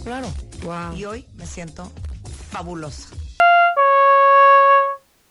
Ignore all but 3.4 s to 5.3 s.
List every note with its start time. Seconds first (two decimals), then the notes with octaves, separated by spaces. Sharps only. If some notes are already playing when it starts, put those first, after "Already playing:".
Already playing: F5
3.78 C#5